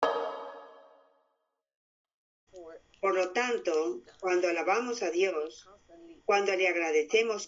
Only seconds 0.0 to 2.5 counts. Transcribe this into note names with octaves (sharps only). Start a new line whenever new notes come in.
C#5 D#5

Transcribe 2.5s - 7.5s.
Por lo tanto, cuando alabamos a Dios, cuando le agradecemos